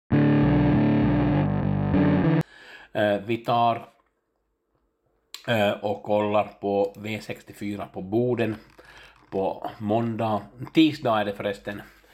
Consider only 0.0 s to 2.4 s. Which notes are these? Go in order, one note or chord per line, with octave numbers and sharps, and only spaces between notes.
A2 D3
B1
A2
B1
G1
G1
F#2 D3
D3 E3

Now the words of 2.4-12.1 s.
Uh, vi tar uh, och kollar på V64 på Boden på måndag, tisdag är det förresten,